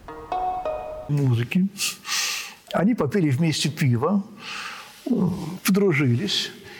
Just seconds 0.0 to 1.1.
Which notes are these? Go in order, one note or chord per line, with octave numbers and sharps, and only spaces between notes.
D#3
F#4
D#5